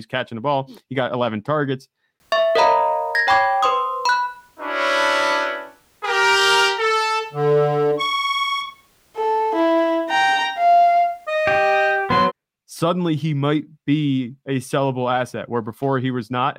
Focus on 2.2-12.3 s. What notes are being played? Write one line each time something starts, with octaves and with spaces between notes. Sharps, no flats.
E5 C#6
A#4 C#5 D#5 F5 A#5 B5
G#6 A#6
C#5 G5 B5 C#6 D6 G#6
B4 C5 C6 D#6
B5 F#6
C#4 D4 E4 F#4 B4 C#5
G4 A#4
A4
D3
C#6
A4
E4
G5 A#5
F5
D#5
G4
F#3 B3 C6